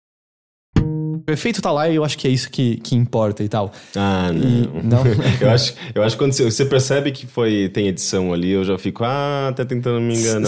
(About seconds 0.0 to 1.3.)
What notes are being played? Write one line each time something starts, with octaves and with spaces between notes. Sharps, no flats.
D#3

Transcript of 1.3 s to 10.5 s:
O efeito tá lá e eu acho que é isso que, que importa e tal. Ah, não. E- não? eu, acho, eu acho que quando você, você percebe que foi, tem edição ali, eu já fico, ah, tá tentando me enganar.